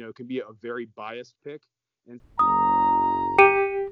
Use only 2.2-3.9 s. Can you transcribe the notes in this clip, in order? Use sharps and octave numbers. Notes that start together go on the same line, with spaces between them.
F#1 A#5 D#6
G4 C#7 D#7